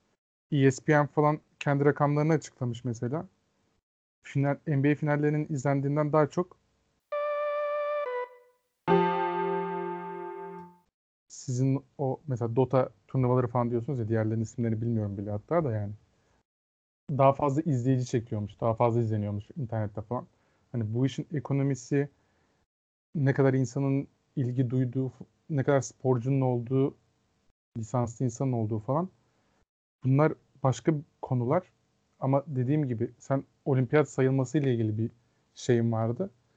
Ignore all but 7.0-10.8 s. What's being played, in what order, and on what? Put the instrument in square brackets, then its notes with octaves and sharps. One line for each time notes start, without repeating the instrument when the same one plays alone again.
[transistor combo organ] D5
B4
[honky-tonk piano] F3 G4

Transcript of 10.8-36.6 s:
sizin o mesela Dota turnuvaları falan diyorsunuz ya diğerlerinin isimlerini bilmiyorum bile hatta da yani. Daha fazla izleyici çekiyormuş. Daha fazla izleniyormuş internette falan. Hani bu işin ekonomisi ne kadar insanın ilgi duyduğu, ne kadar sporcunun olduğu, lisanslı insanın olduğu falan. Bunlar başka konular. Ama dediğim gibi sen olimpiyat sayılması ile ilgili bir şeyim vardı.